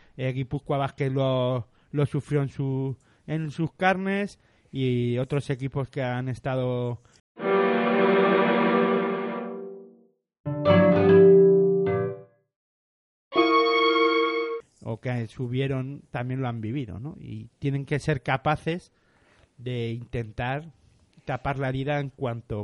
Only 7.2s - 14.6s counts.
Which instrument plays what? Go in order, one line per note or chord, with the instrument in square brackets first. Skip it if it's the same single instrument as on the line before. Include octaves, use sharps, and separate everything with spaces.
[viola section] E3 F#3 G3 A#3 B3 F4
[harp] D3
[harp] F3 A#3 [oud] F#3 E4 D5
[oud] F3 B3 [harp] G4
[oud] E4
[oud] A#2 [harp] B4 D6
[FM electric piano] E4 F4 D#6 [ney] A#4 [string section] C#6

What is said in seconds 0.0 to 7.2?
eh, Guipúzcoa Basket lo, lo sufrió en, su, en sus carnes y otros equipos que han estado